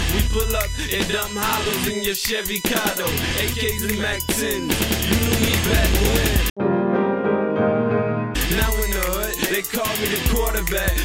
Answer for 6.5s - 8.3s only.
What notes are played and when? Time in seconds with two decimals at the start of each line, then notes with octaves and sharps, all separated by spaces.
6.59 C#3 F3 G3 A#3 F4
6.92 G#3 C4 G4 A#4
7.24 D#3 G#3 C4 G4 A#4
7.56 A#2 G#3 D#4
7.89 A#2 G#3 D#4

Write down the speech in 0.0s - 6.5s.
We pull up and dump hollows in your Chevy Cado. AKs and Mac 10. You knew me back when.